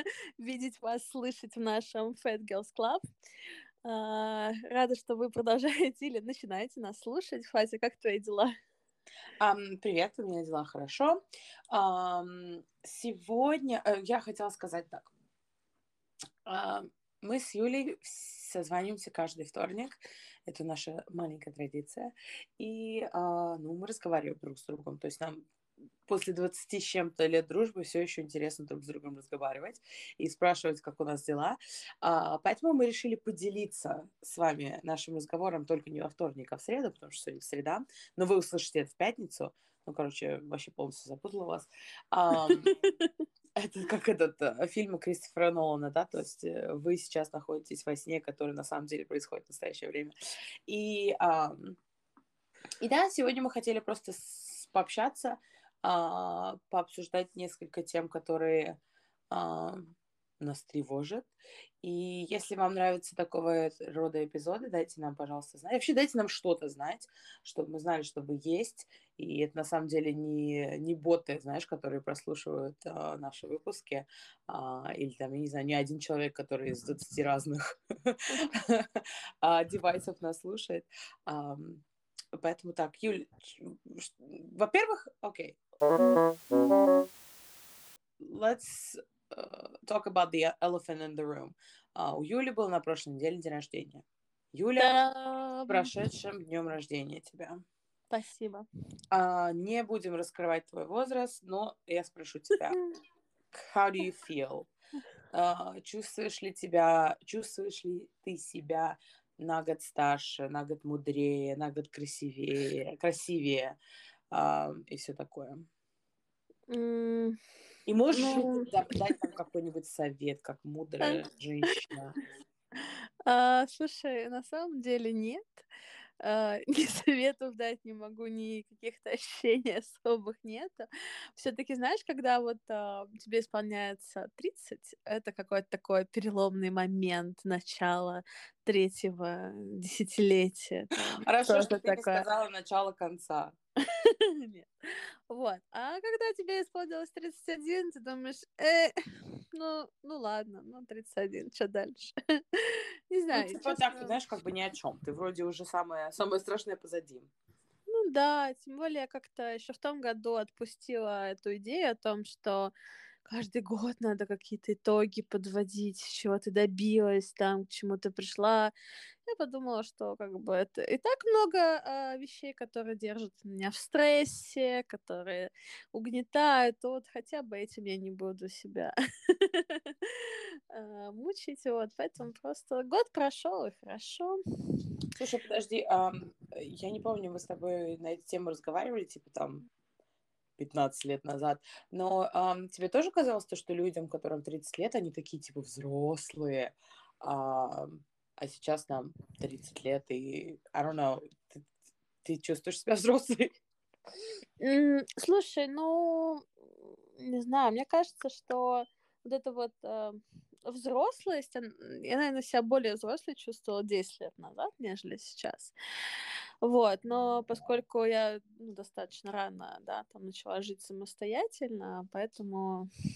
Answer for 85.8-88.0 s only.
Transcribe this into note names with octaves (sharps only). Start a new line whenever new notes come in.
D3
E3
F#3 B3
E3
B2 C#4
G3
F#3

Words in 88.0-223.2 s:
let's uh, talk about the elephant in the room. Uh, у Юли был на прошлой неделе день рождения. Юля, с прошедшим днем рождения тебя. Спасибо. Uh, не будем раскрывать твой возраст, но я спрошу тебя, how do you feel? Uh, чувствуешь ли тебя, чувствуешь ли ты себя на год старше, на год мудрее, на год красивее, красивее uh, и все такое? И можешь ну... дать нам какой-нибудь совет, как мудрая женщина? А, слушай, на самом деле нет. А, ни советов дать не могу, ни каких-то ощущений особых нету. Все-таки, знаешь, когда вот а, тебе исполняется 30, это какой-то такой переломный момент начала третьего десятилетия. Хорошо, что ты такое. не сказала начало конца. Нет. Вот. А когда тебе исполнилось 31, ты думаешь, э, ну, ну ладно, ну 31, что дальше? Не ну, знаю. Ну, типа так, знаешь, как бы ни о чем. Ты вроде уже самое, самое страшное позади. Ну да, тем более как-то еще в том году отпустила эту идею о том, что каждый год надо какие-то итоги подводить, чего ты добилась, там, к чему ты пришла. Я подумала, что как бы это и так много э, вещей, которые держат меня в стрессе, которые угнетают, то вот хотя бы этим я не буду себя а, мучить, вот, поэтому просто год прошел и хорошо. Слушай, подожди, я не помню, мы с тобой на эту тему разговаривали, типа там 15 лет назад. Но um, тебе тоже казалось то, что людям, которым 30 лет, они такие типа взрослые, а, а сейчас нам 30 лет, и, I don't know, ты, ты чувствуешь себя взрослой? Слушай, ну, не знаю, мне кажется, что вот это вот э, взрослость, я, наверное, себя более взрослой чувствовала 10 лет назад, нежели сейчас. Вот, но поскольку я ну, достаточно рано, да, там начала жить самостоятельно, поэтому